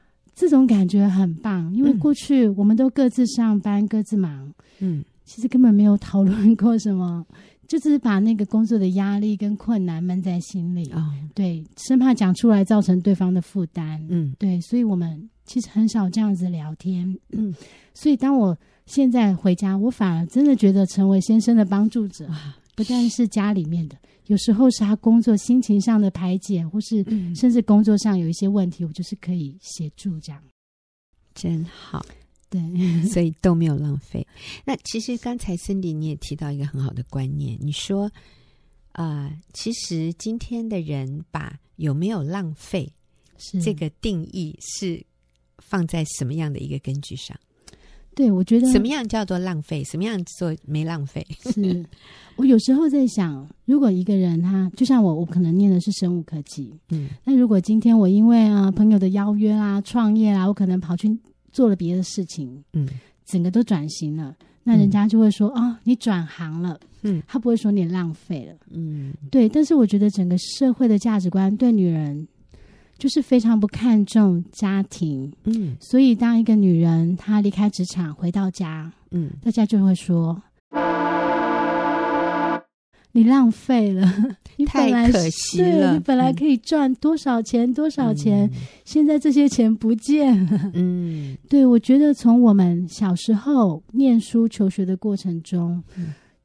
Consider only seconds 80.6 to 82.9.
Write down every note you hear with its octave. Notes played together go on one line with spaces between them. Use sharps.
F3 A#3 D4 E4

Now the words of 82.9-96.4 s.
你浪费了，你本来太可惜了，你本来可以赚多少钱、嗯、多少钱，现在这些钱不见了，嗯，对，我觉得从我们小时候念书求学的过程中，嗯。